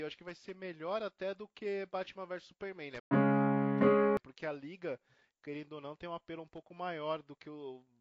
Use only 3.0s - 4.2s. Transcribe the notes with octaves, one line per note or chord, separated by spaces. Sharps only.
C#3 G#3 C#4
G#3 C#4 G#4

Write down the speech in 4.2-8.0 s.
Porque a Liga, querendo ou não, tem um apelo um pouco maior do que o.